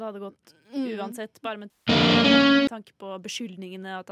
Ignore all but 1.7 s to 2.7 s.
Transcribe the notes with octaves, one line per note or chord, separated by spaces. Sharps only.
F2 D3 G3 A#3
C#4